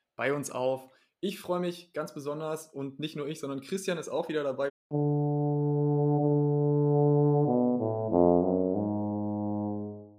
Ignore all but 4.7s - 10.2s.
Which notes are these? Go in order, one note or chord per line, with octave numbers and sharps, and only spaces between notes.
D3
D3
B2
A2
F2
F#2
G#2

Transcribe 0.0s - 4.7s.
bei uns auf. Ich freue mich ganz besonders und nicht nur ich, sondern Christian ist auch wieder dabei.